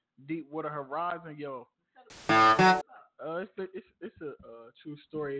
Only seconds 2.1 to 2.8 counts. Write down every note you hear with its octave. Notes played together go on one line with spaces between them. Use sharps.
A2
F#3